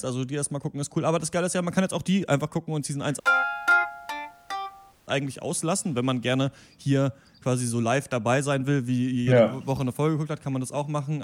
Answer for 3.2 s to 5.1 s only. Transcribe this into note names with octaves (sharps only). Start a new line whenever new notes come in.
C4 F5 G#5
F4 G#4
D4
G4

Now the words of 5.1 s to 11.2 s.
eigentlich auslassen. Wenn man gerne hier quasi so live dabei sein will, wie jede Ja. Woche eine Folge geguckt hat, kann man das auch machen.